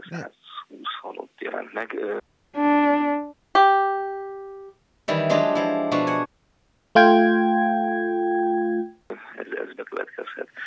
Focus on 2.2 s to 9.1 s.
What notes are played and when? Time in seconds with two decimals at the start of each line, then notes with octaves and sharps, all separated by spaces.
2.57 D4
3.55 G4
5.08 D#3 E3 G3 E4
5.30 F#3 G#3 D4 F4 G4 D#5
5.55 F3 E4
5.91 B2 F3 D4 F#4
6.07 F#5 G#5
6.95 A3 F4 G5 G#6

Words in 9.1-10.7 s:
ez, ez bekövetkezhet.